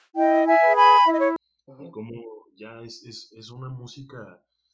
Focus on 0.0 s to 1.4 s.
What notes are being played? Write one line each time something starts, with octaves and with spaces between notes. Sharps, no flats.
E4 D#5 G5
E5 G#5
G#4 B4
G#5 B5
E4 E5
D#5
C#5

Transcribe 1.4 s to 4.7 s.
y como ya es, es, es una música